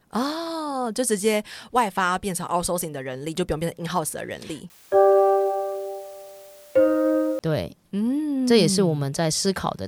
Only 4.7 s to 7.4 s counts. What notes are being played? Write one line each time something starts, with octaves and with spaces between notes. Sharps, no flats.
G4 D5
D#4 C5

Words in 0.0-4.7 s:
哦。就直接外发变成 outsourcing 的人力，就不用变成 in house 的人力。